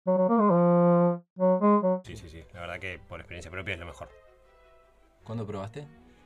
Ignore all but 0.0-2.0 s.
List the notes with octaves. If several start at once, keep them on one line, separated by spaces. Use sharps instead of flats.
F#3
F#3
A#3
G#3
F3
F#3
G#3
F#3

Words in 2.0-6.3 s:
sí, sí, sí. La verdad que por experiencia propia es lo mejor. ¿Cuándo probaste?